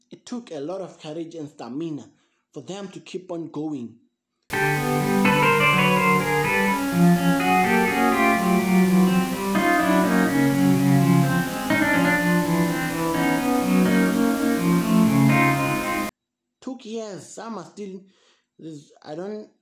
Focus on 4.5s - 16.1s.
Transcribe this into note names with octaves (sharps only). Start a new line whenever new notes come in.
D3 G4 A4
B3
G3
D3 A4 B4
A#4 C5
D3
C5 D5
F#3
B4 C#5
D3 A#4 C5
D3 G#4 A#4
G3 A4 B4
C#4
F3
C#4
F#3 F#4 G#4
A#3 G4 A4
C#4 F#4 G#4
A3 F4 G4
F#3
F#3
E3
C4
G3
C#4 D#4 F4
F#3 D4 E4
A#3 C#4 D#4
C#3 C#4
F#3
C#3
F3
C4
G#3
C#4 D#4
D4
F3 C#4
D4
F3
E3
C4
E3
B3 C#4 D#4
B3
F#3
A#3 C#4 D#4
A#3
A#3
F3
A3
C#3
C4 D#4 F4
G#3
C4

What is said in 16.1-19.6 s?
Took years. Some are still. I don't.